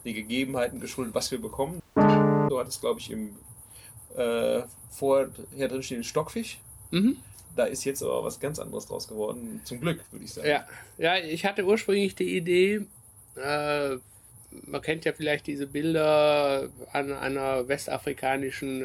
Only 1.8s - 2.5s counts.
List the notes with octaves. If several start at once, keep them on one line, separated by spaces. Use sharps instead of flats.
D3 G#3 D4